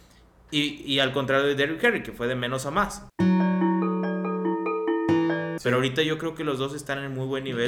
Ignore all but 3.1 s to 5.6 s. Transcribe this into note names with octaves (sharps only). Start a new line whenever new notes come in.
F#3 E4
D5
E4
A4
D5
A4
E4
A4
E4
E3 E4
D5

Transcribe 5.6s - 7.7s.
Pero ahorita yo creo que los dos están en muy buen nivel.